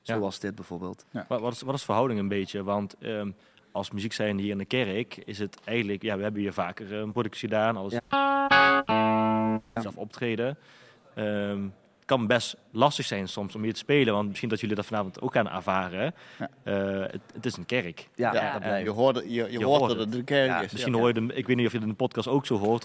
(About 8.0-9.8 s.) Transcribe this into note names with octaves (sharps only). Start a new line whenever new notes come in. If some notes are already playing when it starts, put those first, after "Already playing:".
C#4
C#4 G#4 C#5 F#5
A2 A3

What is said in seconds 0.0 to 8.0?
Ja. Zoals dit bijvoorbeeld. Wat, wat, is, wat is de verhouding een beetje? Want ehm, als muziek zijn hier in de kerk is het eigenlijk... Ja, we hebben hier vaker een productie gedaan, alles Ja.